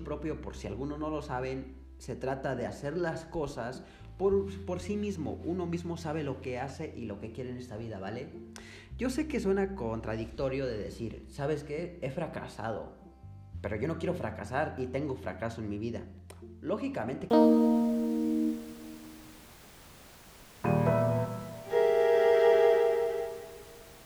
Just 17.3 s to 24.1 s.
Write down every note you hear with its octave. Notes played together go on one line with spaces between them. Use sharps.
A#3 D#4
D#2 A#2 G3 G#4 D#7
E2 B4 E5
G4 G#4 A#4 E5